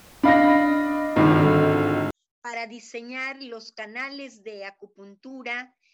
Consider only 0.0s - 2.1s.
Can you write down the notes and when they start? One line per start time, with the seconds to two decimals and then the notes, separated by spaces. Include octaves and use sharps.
0.23 D4 D#5 F5 B5 A#6
1.16 G#1 C#2 G2 D#3
1.40 D3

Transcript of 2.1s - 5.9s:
para diseñar los canales de acupuntura,